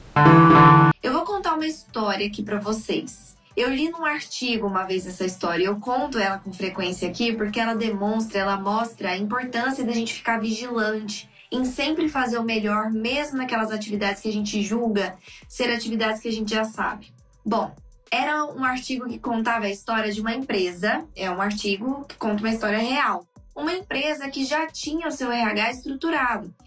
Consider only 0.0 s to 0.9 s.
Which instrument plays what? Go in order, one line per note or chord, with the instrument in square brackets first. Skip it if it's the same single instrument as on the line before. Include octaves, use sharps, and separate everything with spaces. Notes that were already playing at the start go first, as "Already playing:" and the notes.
[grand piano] D3
E3
E3
D3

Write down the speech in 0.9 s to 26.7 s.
Eu vou contar uma história aqui para vocês. Eu li num artigo uma vez essa história, eu conto ela com frequência aqui porque ela demonstra, ela mostra a importância da gente ficar vigilante em sempre fazer o melhor, mesmo naquelas atividades que a gente julga ser atividades que a gente já sabe. Bom, era um artigo que contava a história de uma empresa, é um artigo que conta uma história real uma empresa que já tinha o seu RH estruturado.